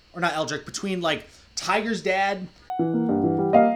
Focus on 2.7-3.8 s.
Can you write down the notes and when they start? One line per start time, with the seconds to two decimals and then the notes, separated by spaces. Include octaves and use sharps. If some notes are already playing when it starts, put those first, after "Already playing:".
Already playing: F#5
2.79 E3
2.94 A#3
3.09 G2
3.24 E3
3.39 G3
3.53 A#3 D#5 F5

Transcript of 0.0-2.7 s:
or not eldrick between like tiger's dad